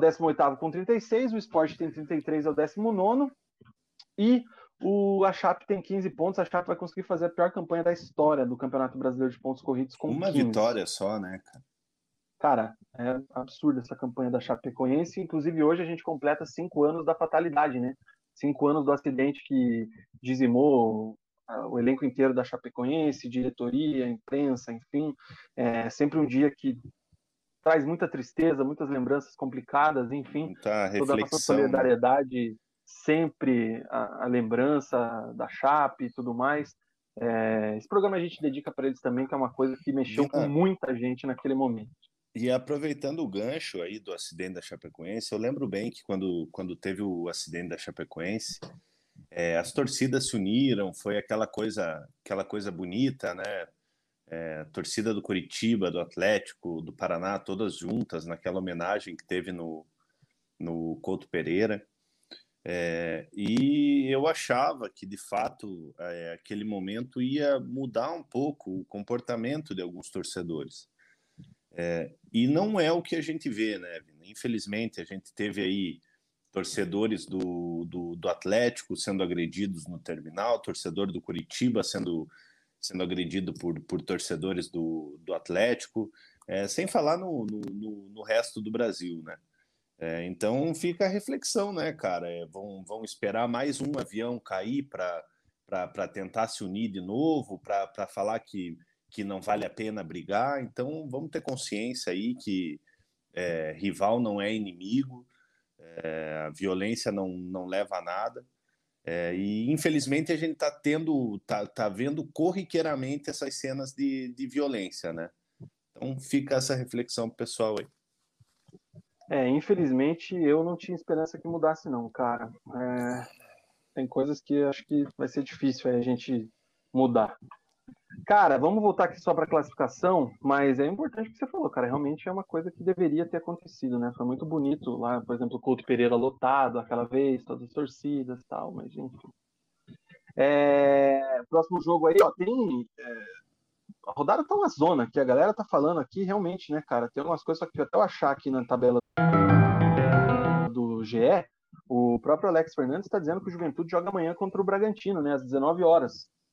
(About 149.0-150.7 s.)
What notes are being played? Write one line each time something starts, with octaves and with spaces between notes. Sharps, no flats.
E3 F5
G2 E5
A1 G5
A1
E3
C3
C2 F5
B3
E3